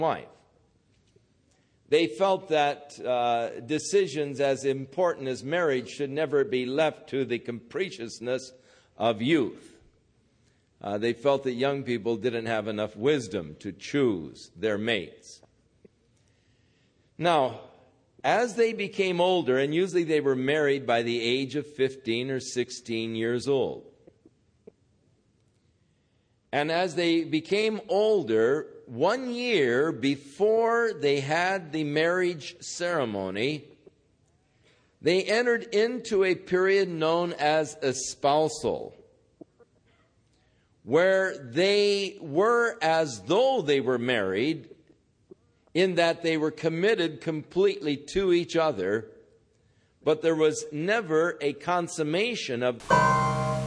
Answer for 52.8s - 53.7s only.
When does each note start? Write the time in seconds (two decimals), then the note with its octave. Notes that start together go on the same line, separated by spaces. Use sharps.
52.90 C2 D#3 G3 C#5 B5 C6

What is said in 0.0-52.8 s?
wife. They felt that uh, decisions as important as marriage should never be left to the capriciousness of youth. Uh, they felt that young people didn't have enough wisdom to choose their mates. Now, as they became older, and usually they were married by the age of 15 or 16 years old. And as they became older, one year before they had the marriage ceremony, they entered into a period known as espousal, where they were as though they were married, in that they were committed completely to each other, but there was never a consummation of